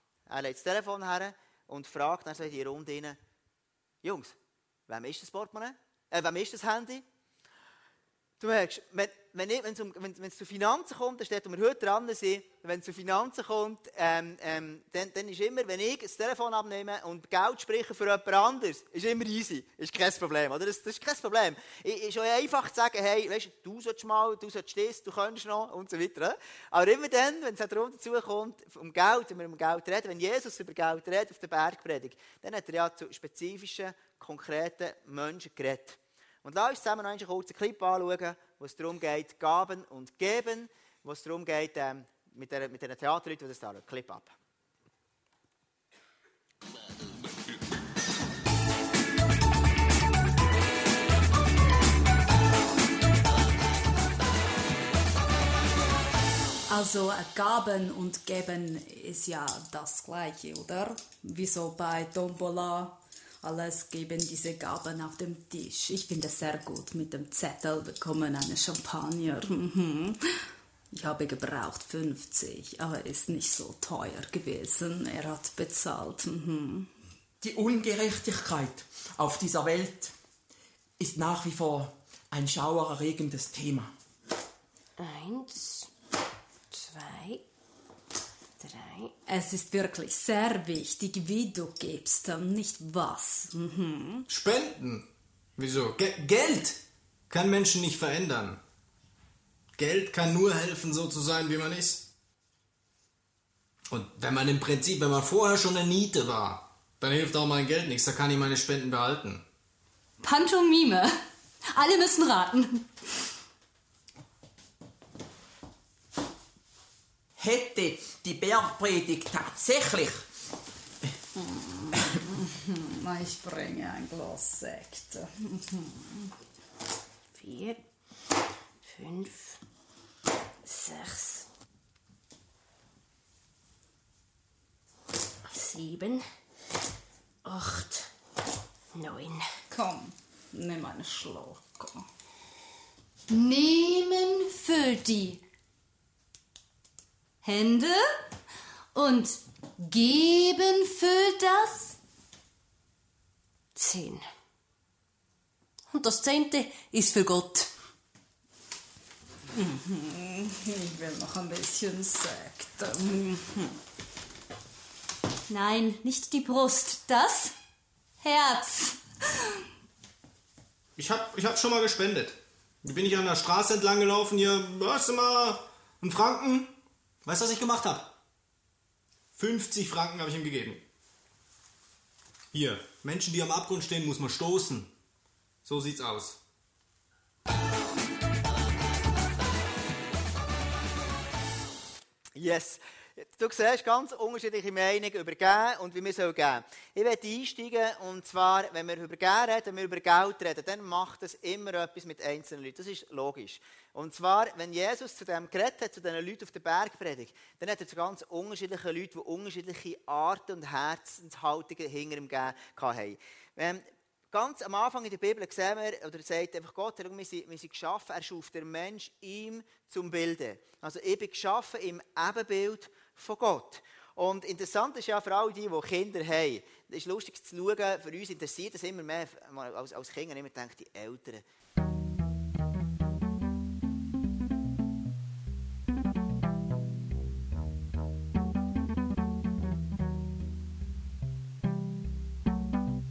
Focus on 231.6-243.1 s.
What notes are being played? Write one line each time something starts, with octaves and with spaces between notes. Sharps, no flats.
D#2 D#3 F#3
D#2 E3
E3
D#2 D#3
F#3
E3
D#2 D#3 F#3
F#3 A3
D#2 G3 B3
D#2 A3 C4
C4
C2 G3 B3
B3
A3 C4
B2
A3 C4
B2
C2
C2 B3
C4
G3 B3
F#3 A3
B2
E3 G3
B2
C2
D#2
D#2
D#2 F#3 A3
G3 B3
D#2 A3 C4
A3
G3 B3
G3
D#2 F#3 A3
F#3 A3
D#2 F#3
E3
G3
D#2 D#3 F#3
D#2
C2
C3
C3 E3 G3
C2
C2 F#3 A3
G3 B3
C3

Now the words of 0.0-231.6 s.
er legt das Telefon her und fragt dann so in die Runde rein, Jungs, wem ist das Portemonnaie? Äh, wem ist das Handy? Du merkst, wenn, wenn, ich, um, wenn, wenn es zu Finanzen kommt, dann steht, wo wir heute dran sind, wenn es zu Finanzen kommt, ähm, ähm, dann, dann ist immer, wenn ich das Telefon abnehme und Geld spreche für jemand anderes, ist immer easy. Ist kein Problem, oder? Das, das ist kein Problem. Es ist auch einfach zu sagen, hey, weißt, du sollst mal, du sollst das, du kannst noch, und so weiter. Aber immer dann, wenn es darum dazu kommt, um Geld, wenn wir um Geld reden, wenn Jesus über Geld redet auf der Bergpredigt, dann hat er ja zu spezifischen, konkreten Menschen geredet. Und lass uns zusammen noch einen kurzen Clip anschauen, wo es darum geht, Gaben und Geben, wo es darum geht, ähm, mit, der, mit den Theaterleuten, die das da Clip ab. Also Gaben und Geben ist ja das gleiche, oder? Wieso bei Tombola alles geben diese Gaben auf dem Tisch. Ich finde es sehr gut. Mit dem Zettel bekommen eine Champagner. Mhm. Ich habe gebraucht 50, aber ist nicht so teuer gewesen. Er hat bezahlt. Mhm. Die Ungerechtigkeit auf dieser Welt ist nach wie vor ein schauererregendes Thema. Eins, zwei, drei. Es ist wirklich sehr wichtig, wie du gibst, nicht was. Mhm. Spenden? Wieso? Ge Geld? kann Menschen nicht verändern. Geld kann nur helfen, so zu sein, wie man ist. Und wenn man im Prinzip, wenn man vorher schon eine Niete war, dann hilft auch mein Geld nichts, da kann ich meine Spenden behalten. Pantomime. Alle müssen raten. Hätte die Bergpredigt tatsächlich Ich bringe ein Glas Sekt. Vier, fünf, sechs, sieben, acht, neun. Komm, nimm einen Schluck. Nehmen für die Hände und geben für das Zehn. Und das Zehnte ist für Gott. Ich will noch ein bisschen Sekt. Nein, nicht die Brust, das Herz. Ich hab, ich hab schon mal gespendet. Bin ich an der Straße entlang gelaufen hier, hast du mal einen Franken? Weißt du, was ich gemacht habe? 50 Franken habe ich ihm gegeben. Hier, Menschen, die am Abgrund stehen, muss man stoßen. So sieht's aus. Yes. Du siehst ganz unterschiedliche Meinungen über Geben und wie wir geben sollen. Ich werde einsteigen, und zwar, wenn wir über Geben reden, wenn wir über Geld reden, dann macht es immer etwas mit einzelnen Leuten. Das ist logisch. Und zwar, wenn Jesus zu dem geredet hat, zu diesen Leuten auf der Bergpredigt, dann hat er zu ganz unterschiedlichen Leuten, die unterschiedliche Arten und Herzenshaltungen hinter ihm gegeben haben. Ganz am Anfang in der Bibel sehen wir, oder sagt einfach Gott, wir sind, wir sind geschaffen, er schuf der Mensch ihm zum Bilden. Also ich bin geschaffen im Ebenbild von Gott. Und interessant ist ja für alle die, die Kinder haben, es ist lustig zu schauen, für uns interessiert das immer mehr, als, als Kinder immer denkt, die Eltern,